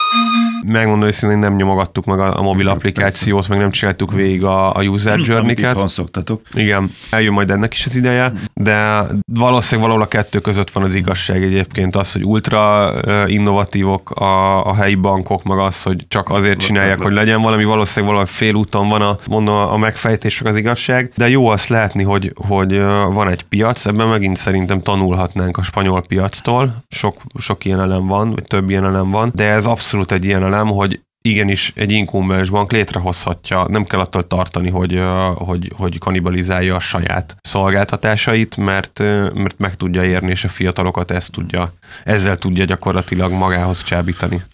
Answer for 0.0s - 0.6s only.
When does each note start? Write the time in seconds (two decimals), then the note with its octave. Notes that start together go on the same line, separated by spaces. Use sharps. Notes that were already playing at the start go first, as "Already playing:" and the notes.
Already playing: D#6
0.12 A#3
0.33 A#3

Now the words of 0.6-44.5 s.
Megmondom hogy nem nyomogattuk meg a, a mobil applikációt, meg nem csináltuk végig a, a user journey-ket. Igen, eljön majd ennek is az ideje, de valószínűleg valahol a kettő között van az igazság egyébként az, hogy ultra innovatívok a, a helyi bankok, meg az, hogy csak azért csinálják, hogy legyen valami, valószínűleg valami félúton van a, mondom, a megfejtések az igazság, de jó azt látni, hogy, hogy van egy piac, ebben megint szerintem tanulhatnánk a spanyol piactól, sok, sok ilyen elem van, vagy több ilyen elem van, de ez abszolút egy ilyen elem, hogy igenis egy inkumbens bank létrehozhatja, nem kell attól tartani, hogy, hogy, hogy kanibalizálja a saját szolgáltatásait, mert, mert meg tudja érni, és a fiatalokat ezt tudja, ezzel tudja gyakorlatilag magához csábítani.